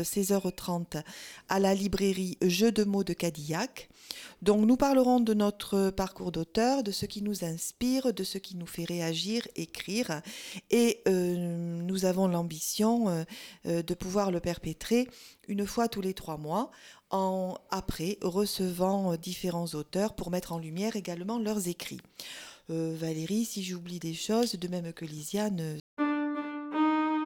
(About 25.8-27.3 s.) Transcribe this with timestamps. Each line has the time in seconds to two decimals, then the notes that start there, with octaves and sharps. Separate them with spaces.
25.99 D4
26.35 D4
26.73 D#4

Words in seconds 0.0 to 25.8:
de 16h30 à la librairie Jeux de mots de Cadillac. Donc nous parlerons de notre parcours d'auteur, de ce qui nous inspire, de ce qui nous fait réagir, écrire. Et euh, nous avons l'ambition euh, euh, de pouvoir le perpétrer une fois tous les trois mois, en après recevant euh, différents auteurs pour mettre en lumière également leurs écrits. Euh, Valérie, si j'oublie des choses, de même que Lisiane,